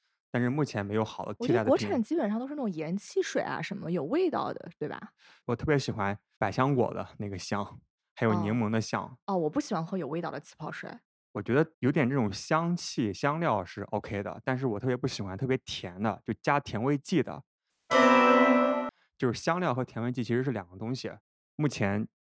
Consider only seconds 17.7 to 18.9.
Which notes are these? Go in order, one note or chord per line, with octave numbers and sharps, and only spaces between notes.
F#3 B3 C4 D4 B4 C5 E5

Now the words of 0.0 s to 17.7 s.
但是目前没有好的替代的国。产基本上都是那种盐汽水啊，什么有味道的，对吧？我特别喜欢百香果的那个香，还有柠哦檬的香。哦，我不喜欢喝有味道的气泡水。我觉得有点这种香气香料是 OK 的，但是我特别不喜欢特别甜的，就加甜味剂的。